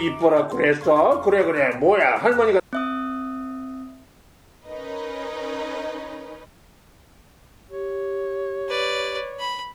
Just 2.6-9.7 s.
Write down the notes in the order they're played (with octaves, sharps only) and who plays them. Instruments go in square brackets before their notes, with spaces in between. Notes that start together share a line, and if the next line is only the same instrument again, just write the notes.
[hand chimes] C4 E5 D#6
[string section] C#4 D#4 A#4 B4 D#5
[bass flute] G4 [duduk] C#5
[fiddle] B4 D5
B5